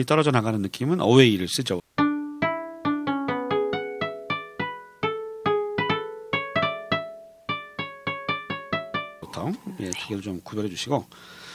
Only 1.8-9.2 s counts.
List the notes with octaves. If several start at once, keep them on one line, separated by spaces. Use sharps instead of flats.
D4
E4
D4
C#4
B3
G#4
F#5
E5
D5
B4
A4
G#4
B4
A4
C#5
E5
D5
E5
D5
C#5
C#5
D5
C#5
E5
D5